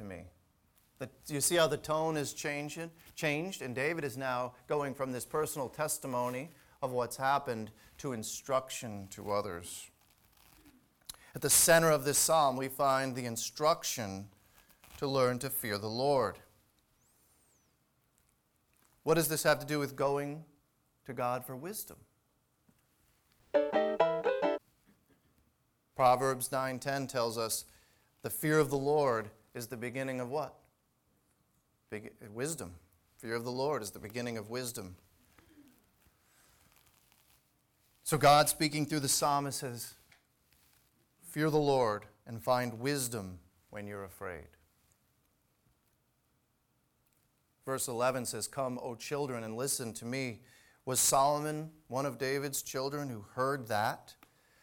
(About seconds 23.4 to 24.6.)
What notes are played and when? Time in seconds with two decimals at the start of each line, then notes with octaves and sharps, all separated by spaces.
23.54 D4 A4 C#5 D5
23.73 A3 D#4 G4 A4 D#5
24.00 E3 A#4 E5 B5
24.24 G#4 A4 B4 C5
24.42 D4 E4 G4 A4 E5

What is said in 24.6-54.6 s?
Proverbs 9:10 tells us the fear of the Lord is the beginning of what? Wisdom. Fear of the Lord is the beginning of wisdom. So God speaking through the psalmist says, Fear the Lord and find wisdom when you're afraid. Verse 11 says, Come, O children, and listen to me. Was Solomon one of David's children who heard that,